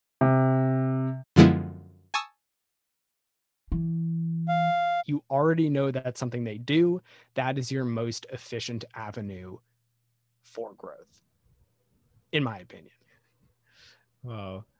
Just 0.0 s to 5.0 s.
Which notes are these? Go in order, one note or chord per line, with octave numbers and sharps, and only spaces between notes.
C3
F#2 D3 F3 G#3 B3 E4
G#5 A5 C#6 D#6 E6
E3
F5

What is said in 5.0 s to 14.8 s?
You already know that's something they do. That is your most efficient avenue for growth, in my opinion. Wow.